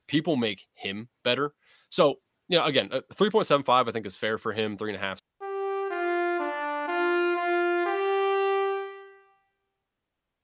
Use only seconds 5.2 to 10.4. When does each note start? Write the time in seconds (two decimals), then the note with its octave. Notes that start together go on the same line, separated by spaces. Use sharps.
5.41 G4
5.90 F4
6.40 D4
6.88 F4
7.37 F4
7.86 G4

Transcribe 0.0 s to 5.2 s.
People make him better. So you know, again, uh, 3.75, I think is fair for him, three and a half,